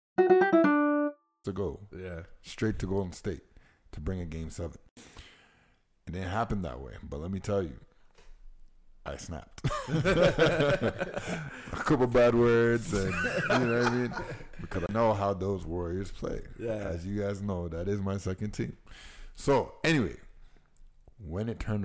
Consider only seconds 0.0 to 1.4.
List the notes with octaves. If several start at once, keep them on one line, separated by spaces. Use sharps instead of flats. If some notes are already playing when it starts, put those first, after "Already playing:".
F#4
F#4
G4
E4
D4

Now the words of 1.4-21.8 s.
to go yeah, straight to Golden State to bring a game seven. It didn't happen that way, but let me tell you, I snapped. a couple bad words, and you know what I mean, because I know how those Warriors play. Yeah. as you guys know, that is my second team. So anyway, when it turned